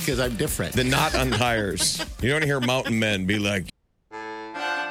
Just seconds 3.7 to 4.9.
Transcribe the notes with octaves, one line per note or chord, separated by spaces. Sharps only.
A2
F3 D4 F#5